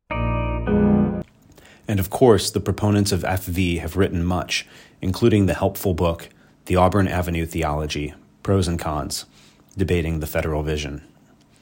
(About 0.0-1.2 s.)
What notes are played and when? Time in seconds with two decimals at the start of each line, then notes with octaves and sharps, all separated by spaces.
0.11 A#1 D#4 D5
0.67 F2 D3 G3 G#3 B3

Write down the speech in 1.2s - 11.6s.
And of course, the proponents of FV have written much, including the helpful book, The Auburn Avenue Theology Pros and Cons, debating the federal vision.